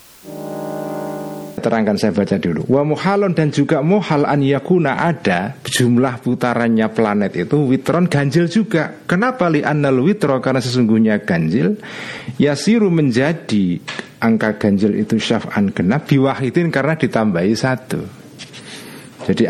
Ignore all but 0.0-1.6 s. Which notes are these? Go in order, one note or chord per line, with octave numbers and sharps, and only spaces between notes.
D#3 F#3 G#3 D4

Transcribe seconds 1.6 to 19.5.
terangkan, saya baca dulu. Wa muhalon dan juga muhal an yakuna ada jumlah putarannya planet itu witron ganjil juga. Kenapa li annal witro? Karena sesungguhnya ganjil yasiru menjadi angka ganjil itu syaf'an genap biwahidin karena ditambahi satu. Jadi